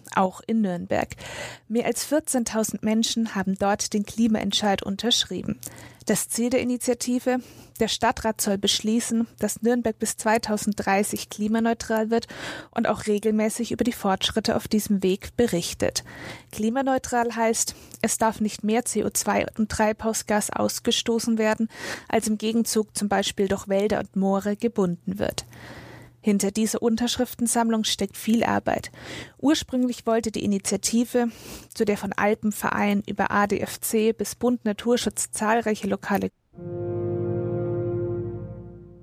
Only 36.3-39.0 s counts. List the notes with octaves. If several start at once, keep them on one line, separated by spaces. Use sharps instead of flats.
A#1 G#2 D#3 F3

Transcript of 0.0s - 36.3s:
auch in Nürnberg. Mehr als 14.000 Menschen haben dort den Klimaentscheid unterschrieben. Das Ziel der Initiative? Der Stadtrat soll beschließen, dass Nürnberg bis 2030 klimaneutral wird und auch regelmäßig über die Fortschritte auf diesem Weg berichtet. Klimaneutral heißt, es darf nicht mehr CO2 und Treibhausgas ausgestoßen werden, als im Gegenzug zum Beispiel durch Wälder und Moore gebunden wird. Hinter dieser Unterschriftensammlung steckt viel Arbeit. Ursprünglich wollte die Initiative, zu der von Alpenverein über ADFC bis Bund Naturschutz zahlreiche lokale